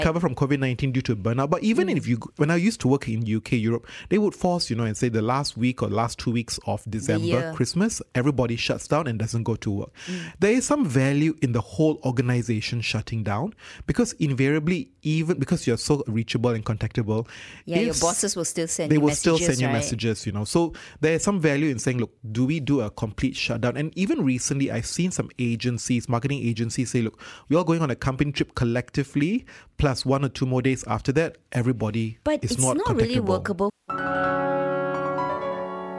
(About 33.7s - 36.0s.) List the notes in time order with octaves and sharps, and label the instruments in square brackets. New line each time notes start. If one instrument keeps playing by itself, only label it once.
[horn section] D3 F#3 C#4 F#4 [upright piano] E6
[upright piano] F#6
E6
F#6
E6
C#6
C#6
B5
[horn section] F#3 A3 C#4 [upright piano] D5
[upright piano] C#5
C#5